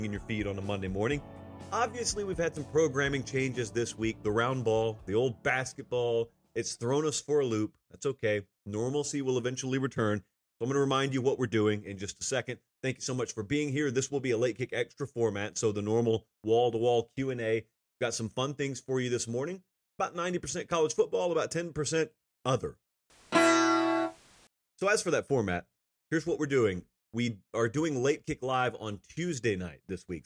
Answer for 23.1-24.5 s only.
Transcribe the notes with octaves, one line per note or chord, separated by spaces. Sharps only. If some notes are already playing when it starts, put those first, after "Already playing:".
B2 E4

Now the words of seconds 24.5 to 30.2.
So, as for that format, here's what we're doing. We are doing late kick live on Tuesday night this week.